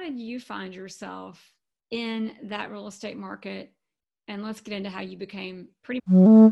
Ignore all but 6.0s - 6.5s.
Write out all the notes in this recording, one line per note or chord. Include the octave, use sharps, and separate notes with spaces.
F#3
A3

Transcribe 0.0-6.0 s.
did you find yourself in that real estate market? And let's get into how you became pretty